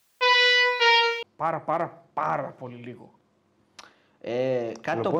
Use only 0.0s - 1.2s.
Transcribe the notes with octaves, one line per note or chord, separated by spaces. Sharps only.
B4
A#4